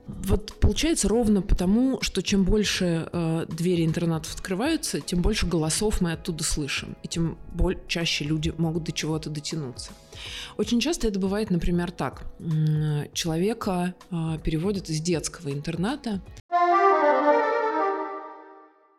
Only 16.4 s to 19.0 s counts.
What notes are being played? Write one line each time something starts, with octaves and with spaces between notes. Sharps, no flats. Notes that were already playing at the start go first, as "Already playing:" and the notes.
F4
G4
D#4
D4
C4
D4
A#4
A4
A#4
A4
D#4
G4